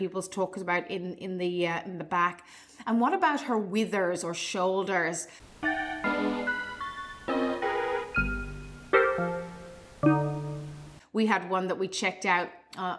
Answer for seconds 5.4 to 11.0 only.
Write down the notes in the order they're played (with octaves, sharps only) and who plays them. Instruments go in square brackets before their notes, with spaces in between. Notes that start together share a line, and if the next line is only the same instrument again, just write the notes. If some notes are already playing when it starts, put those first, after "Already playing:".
[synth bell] D#4 E5 A6 [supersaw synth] F#5 G5
[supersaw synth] G#3 B3 D4 [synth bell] B5 F6 C7
[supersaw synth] B5 [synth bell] F#6
[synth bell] C#6 [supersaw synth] A6
[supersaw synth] C4 C#4 D#5 [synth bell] F4 A#4
[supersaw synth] G#4 A#4 B4 [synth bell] G5 A#6
[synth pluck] G1 F6 D#7
G4 A4 A#4 C5
F3
D3 D#4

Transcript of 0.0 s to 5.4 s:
people talk about in in the uh, in the back? And what about her withers or shoulders?